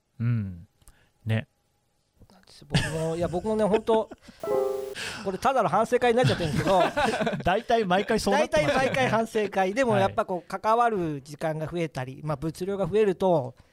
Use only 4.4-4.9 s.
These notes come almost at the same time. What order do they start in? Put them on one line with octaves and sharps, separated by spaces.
E5 G#4 C5 G4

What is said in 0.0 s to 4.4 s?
うん。ね。僕も、いや、僕もね、本当、